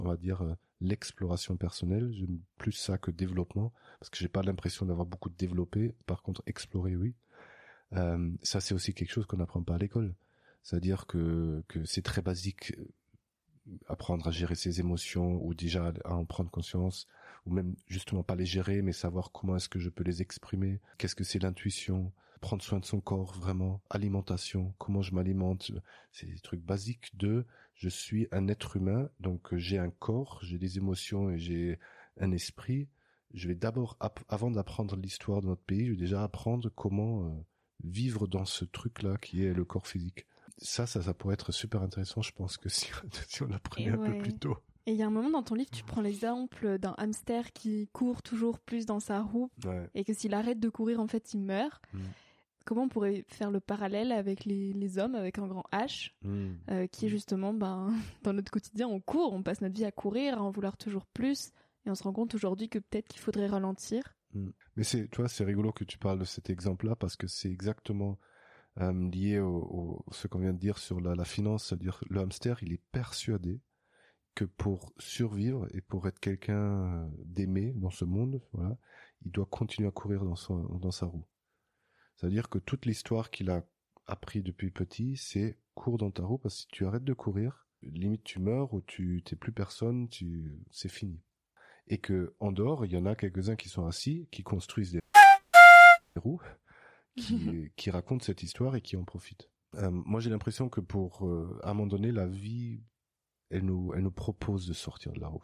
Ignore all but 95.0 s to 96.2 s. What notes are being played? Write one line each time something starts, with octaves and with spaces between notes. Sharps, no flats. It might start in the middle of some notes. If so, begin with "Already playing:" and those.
G#5
G5
F5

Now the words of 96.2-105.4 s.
roues, qui, qui racontent cette histoire et qui en profitent. Euh, moi, j'ai l'impression que pour, euh, à un moment donné, la vie, elle nous, elle nous propose de sortir de roue.